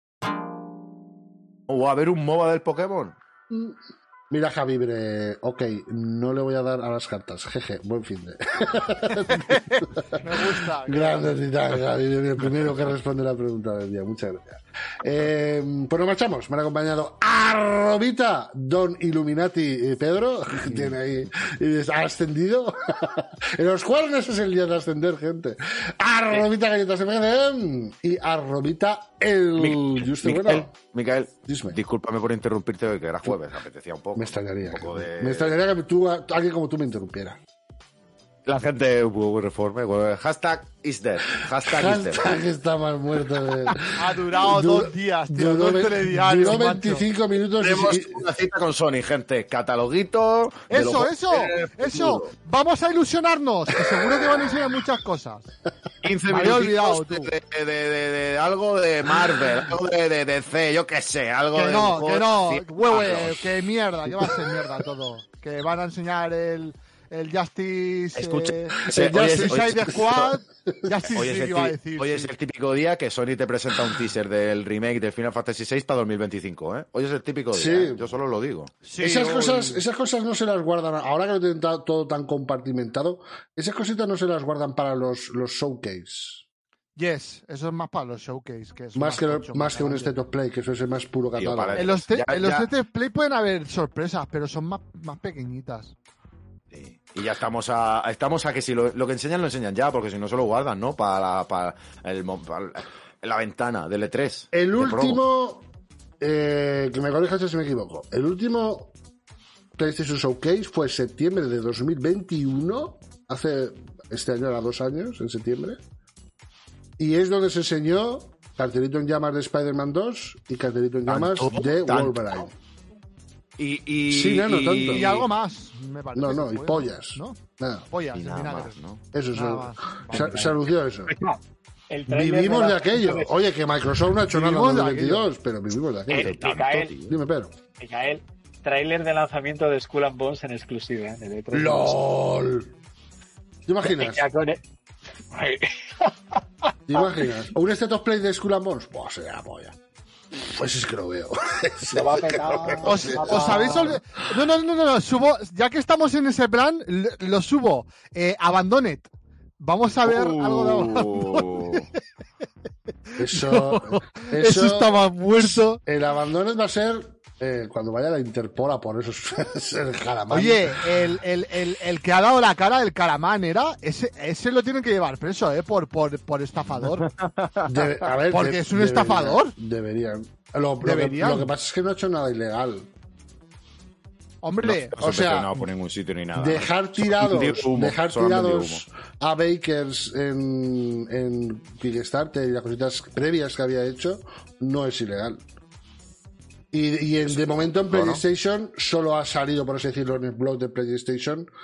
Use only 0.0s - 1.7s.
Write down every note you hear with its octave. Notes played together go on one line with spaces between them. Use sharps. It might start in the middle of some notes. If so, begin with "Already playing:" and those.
F3 G3 G#3 A#3 D4 D5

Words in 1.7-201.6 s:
O a ver un MOBA del Pokémon. Mira, Javibre, ok, no le voy a dar a las cartas. Jeje, buen fin de. Me gusta. Grande titán, Javibre, el primero que responde la pregunta del día. Muchas gracias. Eh, pues nos marchamos. Me han acompañado Arrobita, Don Illuminati Pedro, que tiene ahí, ha ascendido. en los jueves es el día de ascender, gente. Arrobita Galletas MGM y Arrobita el Mi- Juste Micael, Bueno. Micael, Dime. discúlpame por interrumpirte hoy, que era jueves, apetecía un poco. Me extrañaría. Un poco de... Me extrañaría que tú, alguien como tú me interrumpiera. La gente uh, reforme. Hashtag is dead. Hashtag is dead. Hashtag está más muerto. De... Ha durado Du- dos días, tío. duró Dos telediarios, duró macho. 25 minutos y- Tenemos y, una cita con Sony, gente. Cataloguito. Eso, eso, eso. Vamos a ilusionarnos, que seguro que van a enseñar muchas cosas. 15 Me había minutitos olvidado, tú. de, de, de, de- de algo de Marvel, algo de, de, de C, yo qué sé, algo Que de. no, que no, que mierda, que va a ser mierda todo. Que van a enseñar el, el Justice, Escucha, eh, sí, el es- Justice hoy es- Side Squad, Justice Hoy es, el, iba a decir. hoy es el típico día que Sony te presenta un teaser del remake de Final Fantasy VI para 2025, ¿eh? Hoy es el típico día, Sí. ¿eh? yo solo lo digo. Sí, esas, hoy- cosas, esas cosas no se las guardan, ahora que lo tienen todo tan compartimentado, esas cositas no se las guardan para los, los showcase. Yes, eso es más para los showcase. Que es Más que, tocho, más que un. State of Play, que eso es el más puro catálogo. En los, te- Ya- en los ya- State of Play pueden haber sorpresas, pero son más, más pequeñitas. Sí. Y ya estamos a, estamos a que si lo, lo que enseñan lo enseñan ya, porque si no se lo guardan, ¿no? Para, la- para, el, para la ventana del E3. El de último, eh, que me corrijas si me equivoco, el último PlayStation Showcase fue en septiembre de 2021, hace este año era dos años, en septiembre, y es donde se enseñó cartelito en llamas de Spider-Man 2 y cartelito en llamas de. Wolverine. Y, y, Sí, no, no, y- tanto. Y algo más, me parece. No, no, y pollas. ¿no? Nada, Pollas, y nada vinagre. más, ¿no? eso se, Nada más. se- se anunció eso. El tráiler Vivimos de la- aquello. Oye, que Microsoft no ha hecho nada en Vivimos de 2022, pero vivimos de aquello. Eh, Micael, Dime, pero. Micael, tráiler de lanzamiento de Skull and Bones en exclusiva. ¿eh? de E3. LOL. ¿Te imaginas? Ya con el- Ay, ¿Te imaginas? ¿O un State of Play de Skull and Bones? Pues será polla. Pues es que lo veo. lo va a petar. Os, os habéis olvidado. No, no, no, no, no, subo. Ya que estamos en ese plan, lo subo. Eh, Abandoned. Vamos a ver algo de. Uh, Eso, Eso, estaba muerto. El abandono va a ser eh, cuando vaya la Interpol a por esos el jalamán. Oye, el, el, el, el que ha dado la cara del caramán era. Ese, ese lo tienen que llevar preso, ¿eh? Por, por, por estafador. Debe- a ver, porque de- es un estafador. Deberían. Lo, lo que- Deberían. lo que pasa es que no ha hecho nada ilegal. Hombre, no o sea, por ningún sitio ni nada. Dejar tirados, humo, dejar tirados a Bakers en, en Kickstarter y las cositas previas que había hecho no es ilegal. Y, y en- de momento en Bueno. PlayStation solo ha salido, por así decirlo, en el blog de PlayStation